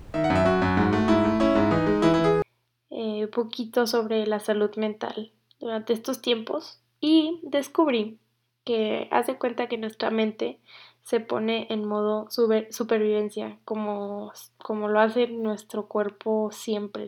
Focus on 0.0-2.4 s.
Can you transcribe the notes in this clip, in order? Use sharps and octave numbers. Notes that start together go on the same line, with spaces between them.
D#3 E5
F#5
F#2
E5
F#2 F#4
F#2
G#2
A3
G#2 E4
A3
C#4 E4
G#2
E3 D#4
G#3
E3 E4
E4
E3
G#4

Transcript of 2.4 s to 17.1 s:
un eh, poquito sobre la salud mental durante estos tiempos y descubrí que hace cuenta que nuestra mente se pone en modo supervivencia, como, como lo hace nuestro cuerpo siempre,